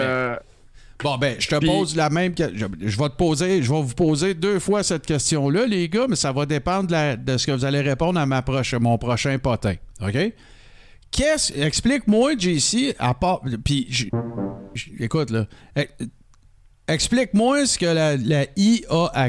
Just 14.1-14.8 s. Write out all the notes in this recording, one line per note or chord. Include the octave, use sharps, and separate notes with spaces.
A#2
G2